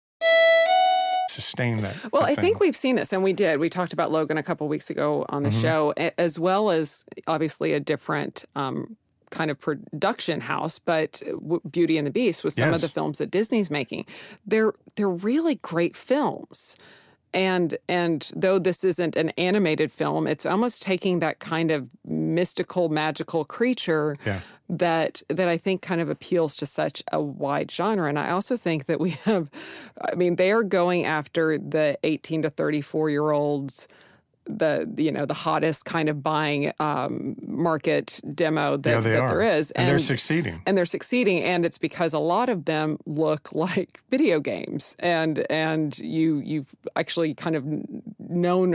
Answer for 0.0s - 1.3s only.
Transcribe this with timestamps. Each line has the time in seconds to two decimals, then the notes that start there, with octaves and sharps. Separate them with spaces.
0.22 E5
0.67 F#5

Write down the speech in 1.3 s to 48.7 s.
sustain that. Well, that I thing. think we've seen this, and we did. We talked about Logan a couple weeks ago on Mm-hmm. the show, as well as obviously a different um, kind of production house, but Beauty and the Beast with some of the films that Disney's making. They're they're really great films. And and though this isn't an animated film, it's almost taking that kind of mystical, magical creature Yeah. that that I think kind of appeals to such a wide genre. And I also think that we have, I mean, they are going after the 18 to 34 year olds. The you know the hottest kind of buying um, market demo that, Yeah, that there is, And they're succeeding. and they're succeeding and it's because a lot of them look like video games. And and you you've actually kind of known